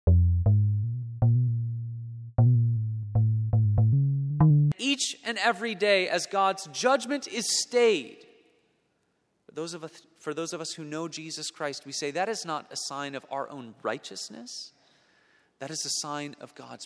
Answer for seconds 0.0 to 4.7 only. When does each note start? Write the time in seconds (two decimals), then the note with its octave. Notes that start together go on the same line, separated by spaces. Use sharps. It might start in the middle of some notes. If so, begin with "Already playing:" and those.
0.07 F2
0.46 G#2
0.84 A#2
0.94 B2
1.03 A#2
1.22 A#2
1.35 B2
1.48 A#2
2.38 A#2
2.46 B2
2.55 A#2
2.76 A2
3.03 G#2
3.15 A2
3.53 A2
3.65 G#2
3.78 A2
3.93 C#3
4.30 D3
4.40 D#3
4.50 D3